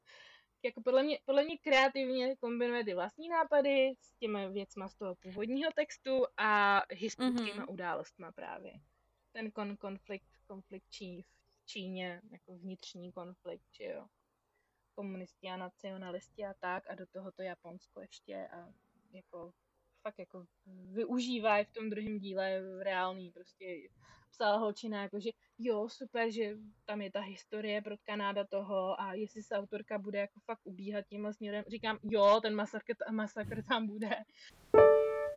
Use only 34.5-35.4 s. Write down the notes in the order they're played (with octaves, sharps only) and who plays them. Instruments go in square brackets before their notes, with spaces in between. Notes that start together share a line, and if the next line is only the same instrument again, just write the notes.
[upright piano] A4 D5